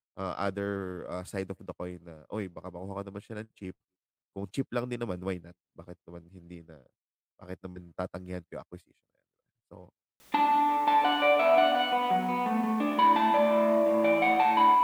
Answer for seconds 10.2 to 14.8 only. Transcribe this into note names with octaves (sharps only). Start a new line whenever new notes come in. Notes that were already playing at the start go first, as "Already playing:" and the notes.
D4 A5
D4
D3
D3 A5
D4 F#5
D3 D5
B3 E5
D4 F#5
B3 F#5
B3
F#3
B3
A3
A3
D4
A2 B5
A3 A5
A3 D5
E4
A2
A2
E3 D5
A2 F#5
A2 A5
D3 B5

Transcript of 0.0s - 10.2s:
uh, other uh, side of the coin na, oy, baka makuha ka naman siya ng cheap. Kung cheap lang din naman, why not? Bakit naman hindi na, bakit naman tatanggihan ko yung acquisition? So,